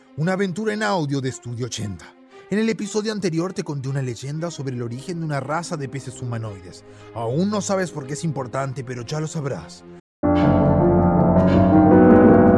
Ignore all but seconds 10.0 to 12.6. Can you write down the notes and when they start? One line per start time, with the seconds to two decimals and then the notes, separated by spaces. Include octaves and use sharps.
10.23 F2 D4
10.42 F#1
10.61 D3
10.80 F3
10.98 F2
11.17 F#1
11.36 F#2
11.54 G#1
11.72 D#3
11.86 A#3
11.91 F#3 B3
12.10 F#2 G#3
12.25 G#3
12.28 G#1 A#3